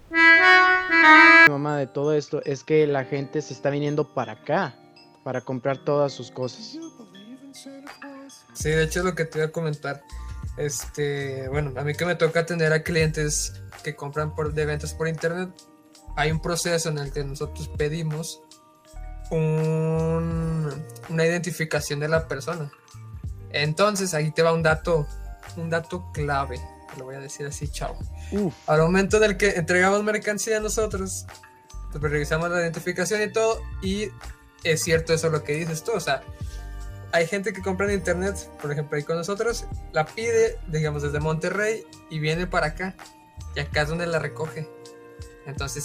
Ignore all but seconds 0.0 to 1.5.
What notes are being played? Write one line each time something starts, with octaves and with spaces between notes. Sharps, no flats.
E4
F#4
E4
D#4
E4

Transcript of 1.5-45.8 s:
mamá de todo esto es que la gente se está viniendo para acá para comprar todas sus cosas. Sí, de hecho es lo que te iba a comentar. Este, bueno, a mí que me toca atender a clientes que compran por, de ventas por internet, hay un proceso en el que nosotros pedimos un, una identificación de la persona. Entonces, ahí te va un dato, un dato clave lo voy a decir así, chao. Al momento del que entregamos mercancía a nosotros, pues revisamos la identificación y todo, y es cierto eso lo que dices tú, o sea, hay gente que compra en internet, por ejemplo, ahí con nosotros, la pide, digamos, desde Monterrey y viene para acá, y acá es donde la recoge. Entonces,